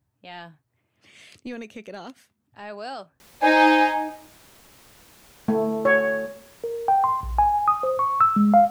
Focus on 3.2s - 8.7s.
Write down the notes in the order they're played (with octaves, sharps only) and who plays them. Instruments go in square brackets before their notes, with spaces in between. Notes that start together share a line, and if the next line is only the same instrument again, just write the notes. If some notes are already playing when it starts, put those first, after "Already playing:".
[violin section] D#4 [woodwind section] C5 G#5
[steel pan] A3
C#5
[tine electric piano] A#4
G5
C6
A#1
G#5
D#6
C5
C#6
E6
G#3
F5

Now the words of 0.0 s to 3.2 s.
Yeah. you want to kick it off? I will.